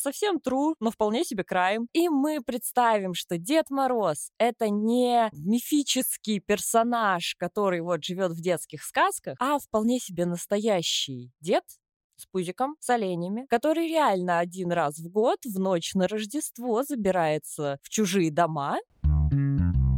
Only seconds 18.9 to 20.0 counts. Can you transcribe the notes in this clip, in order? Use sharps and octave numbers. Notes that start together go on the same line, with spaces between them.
D2
C#3
F2
C2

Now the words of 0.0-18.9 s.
совсем true, но вполне себе crime. И мы представим, что Дед Мороз— это не мифический персонаж, который вот живет в детских сказках, а вполне себе настоящий дед, с пузиком, с оленями, который реально один раз в год в ночь на Рождество забирается в чужие дома